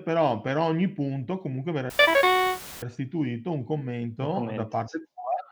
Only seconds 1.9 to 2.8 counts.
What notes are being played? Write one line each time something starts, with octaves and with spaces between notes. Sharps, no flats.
D5
E4
C#5
F#4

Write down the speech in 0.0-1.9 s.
però per ogni punto comunque verrà